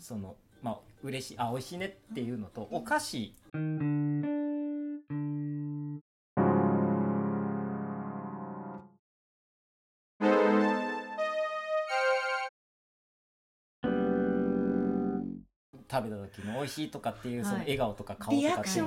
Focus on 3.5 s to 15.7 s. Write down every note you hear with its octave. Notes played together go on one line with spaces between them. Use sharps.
D#3
D3
D4
D3
G#2 C#3 F3 G3 G#3 F#4
G#3 B3 D#4 A4 C5
A5
D#5
C5 G5 F6 C#7
F#1 G3 B3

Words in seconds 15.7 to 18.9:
食べた時の美味しいとかっていうそのはい笑顔とか顔とかっていう。